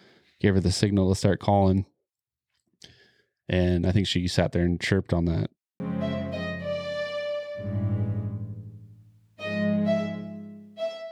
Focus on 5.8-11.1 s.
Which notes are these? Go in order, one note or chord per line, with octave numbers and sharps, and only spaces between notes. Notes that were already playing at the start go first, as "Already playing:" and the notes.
Already playing: F#2 C#3 F3 G#3 C4
E5
D#5
D5
A1 G2 E3 G#3
G#2 F3 G#3 D#5
E5
E5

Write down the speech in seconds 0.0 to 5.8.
gave her the signal to start calling. And I think she sat there and chirped on that